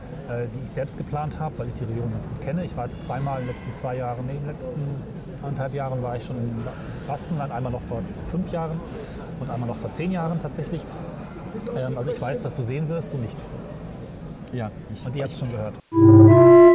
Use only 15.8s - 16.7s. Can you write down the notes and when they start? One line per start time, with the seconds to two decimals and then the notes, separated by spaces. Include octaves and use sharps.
15.94 G#2 C3 E4
16.29 F4 E5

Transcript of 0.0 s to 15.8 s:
äh, die ich selbst geplant habe, weil ich die Region ganz gut kenne. Ich war jetzt zweimal in den letzten zwei Jahren, nee, in den letzten anderthalb Jahren war ich schon im Baskenland, einmal noch vor fünf Jahren und einmal noch vor zehn Jahren tatsächlich. Ähm, also ich weiß, was du sehen wirst, du nicht. Ja, ich, Und ihr habt schon gehört.